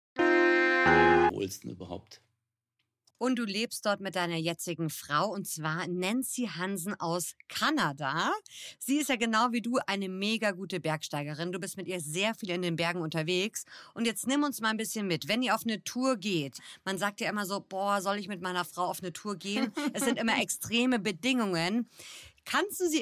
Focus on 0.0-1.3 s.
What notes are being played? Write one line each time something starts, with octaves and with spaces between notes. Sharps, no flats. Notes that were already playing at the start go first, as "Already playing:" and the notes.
C4 D#4 F4
E2 G#4 G5 G#5 F#6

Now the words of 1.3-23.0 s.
wohlsten überhaupt. Und du lebst dort mit deiner jetzigen Frau, und zwar Nancy Hansen aus Kanada. Sie ist ja genau wie du eine mega gute Bergsteigerin. Du bist mit ihr sehr viel in den Bergen unterwegs. Und jetzt nimm uns mal ein bisschen mit. Wenn ihr auf eine Tour geht, man sagt ja immer so, boah, soll ich mit meiner Frau auf eine Tour gehen? Es sind immer extreme Bedingungen. Kannst du sie